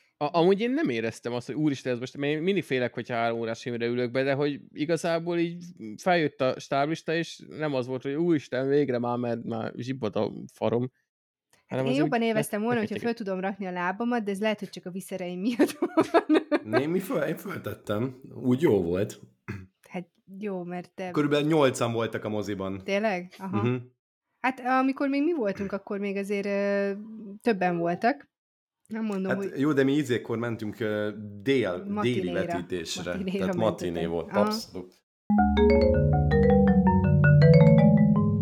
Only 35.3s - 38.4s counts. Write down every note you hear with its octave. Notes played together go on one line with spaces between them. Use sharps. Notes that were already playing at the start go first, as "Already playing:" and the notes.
Already playing: G#3
D2
A#3 G#4
C#5
F2
C5
D3
D2
G3 A#4
B4
G3
F#3
F#2
D3
D3
E3 B4
C#5
A3
C#5
G#3 D5
G#3
G#2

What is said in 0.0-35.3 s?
A, amúgy én nem éreztem azt, hogy úristen, ez most, mert én mindig félek, hogyha három órás filmre ülök be, de hogy igazából így feljött a stáblista, és nem az volt, hogy úristen, végre már, mert már zsibbad a farom. Hát én jobban élveztem volna, hogyha föl tudom rakni a lábamat, de ez lehet, hogy csak a viszereim miatt van. Én mi föl, én föltettem. Úgy jó volt. Hát jó, mert te... Körülbelül nyolcan voltak a moziban. Tényleg? Aha. Uh-huh. Hát amikor még mi voltunk, akkor még azért ö, többen voltak. Nem mondom, hát, hogy... Jó, de mi ízékkor mentünk uh, dél, déli vetítésre. Matinéra tehát matiné volt, abszolút.